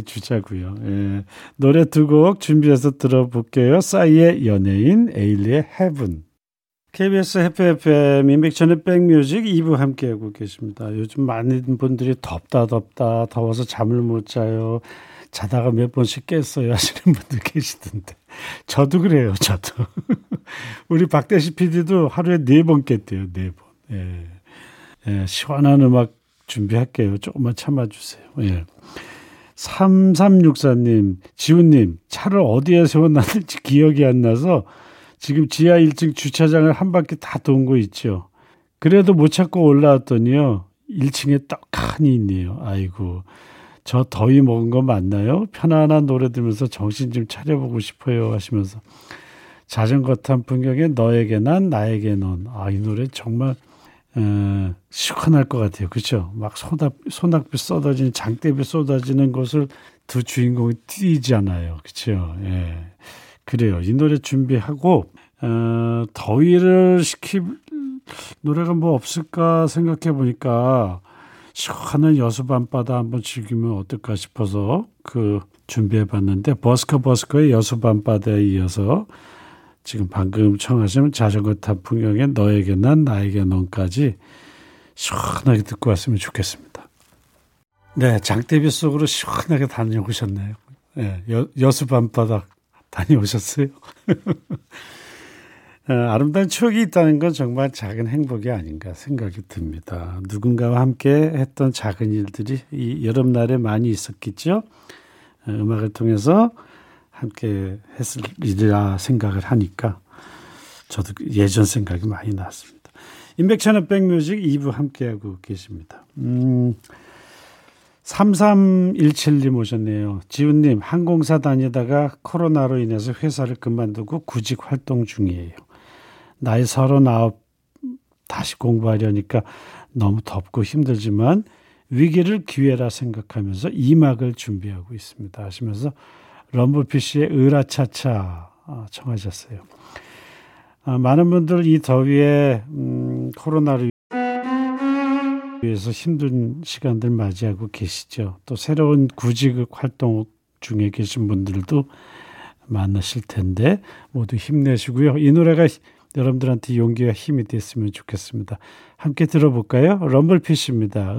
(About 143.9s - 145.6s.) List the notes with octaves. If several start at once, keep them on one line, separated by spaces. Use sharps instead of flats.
B3
C4
C#4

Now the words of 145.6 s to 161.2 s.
위해서 힘든 시간들 맞이하고 계시죠. 또 새로운 구직 활동 중에 계신 분들도 많으실 텐데 모두 힘내시고요. 이 노래가 여러분들한테 용기와 힘이 됐으면 좋겠습니다. 함께 들어볼까요? 럼블피쉬입니다.